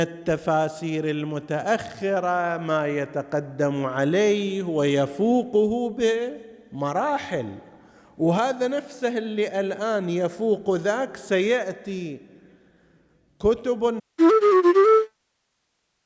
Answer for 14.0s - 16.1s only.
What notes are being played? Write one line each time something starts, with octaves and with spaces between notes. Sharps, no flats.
E4
A4
G#4
F#4
F4
G4
A4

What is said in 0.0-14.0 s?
التفاسير المتأخرة ما يتقدم عليه ويفوقه بمراحل. وهذا نفسه اللي الآن يفوق ذاك سيأتي كتب